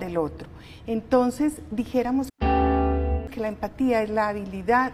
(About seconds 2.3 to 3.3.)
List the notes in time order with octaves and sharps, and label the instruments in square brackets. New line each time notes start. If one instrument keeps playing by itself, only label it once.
[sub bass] D2 [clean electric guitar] A3 B3 G4 [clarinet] C#4